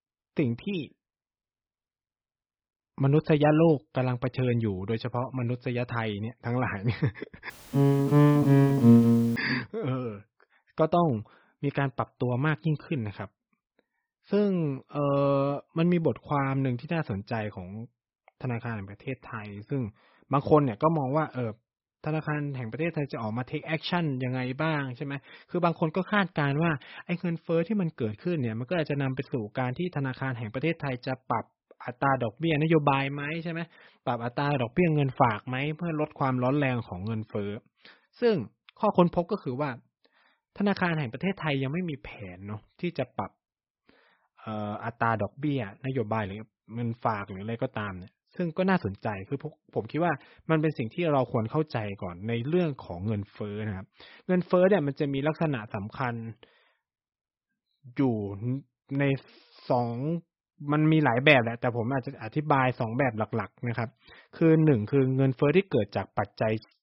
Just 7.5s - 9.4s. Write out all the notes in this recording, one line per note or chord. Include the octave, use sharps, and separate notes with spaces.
C#3
D3
C#3
A#2